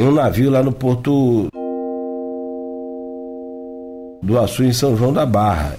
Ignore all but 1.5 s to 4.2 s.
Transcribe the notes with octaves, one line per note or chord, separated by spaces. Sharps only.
C4 F4 A#4 D#5 G5